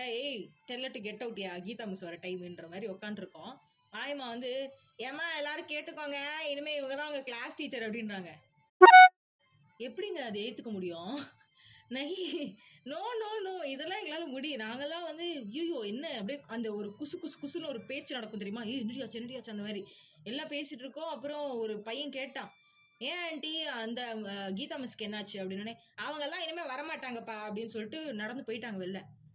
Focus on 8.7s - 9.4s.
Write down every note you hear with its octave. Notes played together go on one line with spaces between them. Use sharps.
F#4
A#5
F#5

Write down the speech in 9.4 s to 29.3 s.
எப்படிங்க அதை ஏற்றுக்க முடியும்? நை நோ நோ நோ இதெல்லாம் எங்களால் முடியும் நாங்கள்லாம் வந்து ஐயோ என்ன? அப்படியே அந்த ஒரு குசு குசு குசுன்னு ஒரு பேச்சு நடக்கும் தெரியுமா? ஏய் என்னடியாச்சு என்னடியாச்சு அந்த மாதிரி. எல்லாம் பேசிட்டு இருக்கோம். அப்புறம் ஒரு பையன் கேட்டான். ஏன் ஆண்டி அந்த கீதா மிஸ்க்கு என்னாச்சு? அப்படின்னு அவங்கெல்லாம் இனிமேல் வரமாட்டாங்கப்பா அப்படின்னு சொல்லிட்டு நடந்து போயிட்டாங்க வெளில.